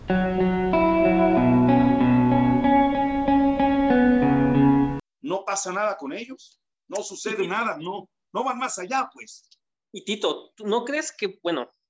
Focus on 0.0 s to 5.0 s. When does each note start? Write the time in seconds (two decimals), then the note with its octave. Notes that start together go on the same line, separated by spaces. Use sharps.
0.10 F#3
0.40 F#3
0.73 E4
1.05 F#3
1.37 B2
1.69 C#4
2.01 B2
2.31 C#4
2.64 C#4
2.95 C#4
3.28 C#4
3.60 C#4
3.90 B3
4.22 C#3
4.55 C#3